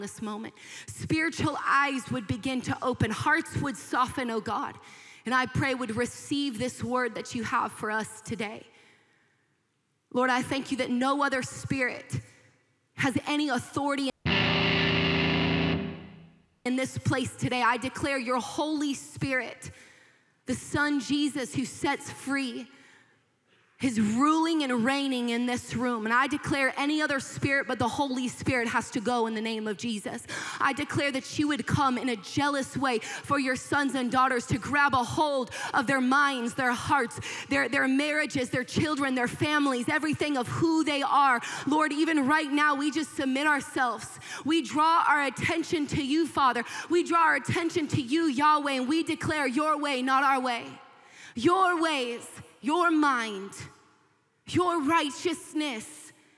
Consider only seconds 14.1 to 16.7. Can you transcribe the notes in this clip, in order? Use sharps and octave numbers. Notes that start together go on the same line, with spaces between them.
E2 G3